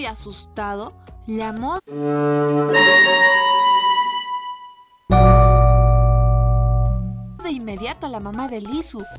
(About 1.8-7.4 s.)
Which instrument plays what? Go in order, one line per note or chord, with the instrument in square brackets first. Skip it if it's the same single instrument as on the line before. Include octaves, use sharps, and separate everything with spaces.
[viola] D3
C#5 A#5
B5
[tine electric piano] G#1 A#2 F#3 D5 F#5 D6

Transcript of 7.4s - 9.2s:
de inmediato a la mamá de Lisu.